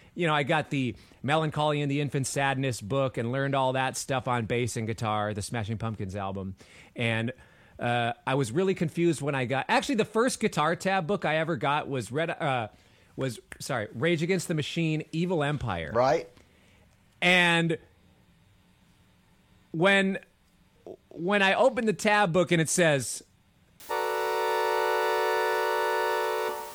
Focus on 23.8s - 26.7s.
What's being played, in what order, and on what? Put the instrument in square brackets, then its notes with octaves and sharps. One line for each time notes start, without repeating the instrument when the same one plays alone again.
[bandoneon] F#4 A4 B4 D5 A5 A#5